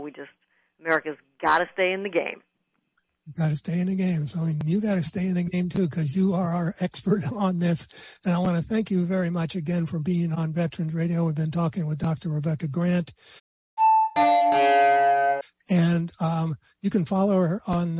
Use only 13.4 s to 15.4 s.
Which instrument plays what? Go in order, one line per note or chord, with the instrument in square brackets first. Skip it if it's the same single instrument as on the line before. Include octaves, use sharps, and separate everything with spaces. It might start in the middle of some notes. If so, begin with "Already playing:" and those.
[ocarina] A5
[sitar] D4 [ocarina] F5
[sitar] C#3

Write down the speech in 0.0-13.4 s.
We just, America's got to stay in the game. You got to stay in the game. So you got to stay in the game too, because you are our expert on this. And I want to thank you very much again for being on Veterans Radio. We've been talking with Dr. Rebecca Grant,